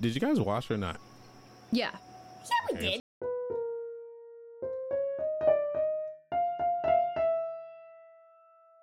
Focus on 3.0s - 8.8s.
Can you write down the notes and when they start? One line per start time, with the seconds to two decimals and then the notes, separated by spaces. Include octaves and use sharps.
3.22 B4
3.50 A#4
4.62 C5
4.91 C#5
5.19 D#5
5.41 D#5
5.47 D5
5.75 D#5
6.32 F5
6.59 F5
6.84 E5
6.88 F5
7.16 E5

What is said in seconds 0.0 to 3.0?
Did you guys wash or not? Yeah. Yeah, we did.